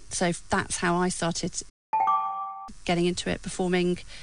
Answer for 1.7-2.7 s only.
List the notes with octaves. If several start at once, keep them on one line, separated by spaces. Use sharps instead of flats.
A5
G5
D6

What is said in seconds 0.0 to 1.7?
So that's how I started